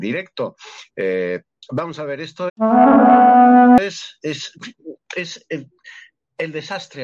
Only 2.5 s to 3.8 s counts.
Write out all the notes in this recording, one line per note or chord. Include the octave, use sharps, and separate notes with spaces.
A3
B3
C#4
A3
B3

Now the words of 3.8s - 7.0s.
es, es, es desastre